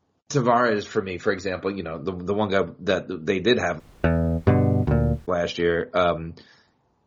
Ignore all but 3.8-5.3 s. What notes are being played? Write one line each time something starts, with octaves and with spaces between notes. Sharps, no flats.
E2
G2 B2 D3
D2 A#2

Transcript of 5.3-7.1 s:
last year. Um,